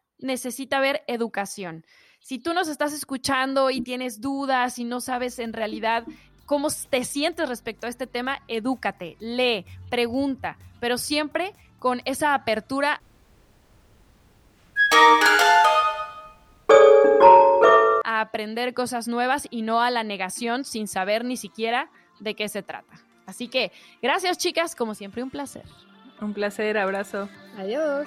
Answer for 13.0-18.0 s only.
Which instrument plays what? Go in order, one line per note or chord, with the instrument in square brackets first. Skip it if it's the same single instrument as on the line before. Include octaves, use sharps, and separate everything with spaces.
[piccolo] G#6
[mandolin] D#4 A#4 [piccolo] D6
[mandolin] G#4 F6 [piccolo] F#6
[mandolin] F5 A5
[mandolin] D#5 [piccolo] D#6
[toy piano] G#4 A4 C#5 D5 G#5 D#6
D4
F#4 C#5 A5 A#5
A4 B4 E5 D6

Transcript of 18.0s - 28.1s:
a aprender cosas nuevas y no a la negación sin saber ni siquiera de qué se trata. Así que gracias chicas, como siempre un placer. Un placer, abrazo. Adiós.